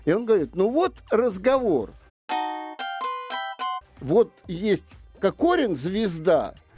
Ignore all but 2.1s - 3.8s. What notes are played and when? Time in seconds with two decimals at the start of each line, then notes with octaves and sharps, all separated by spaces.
2.29 D#4 F#4 A5
2.79 F5 G5
3.01 B4 C6
3.30 E5 G5 B5
3.59 F#5 C6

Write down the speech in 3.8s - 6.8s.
Вот есть Кокорин, звезда,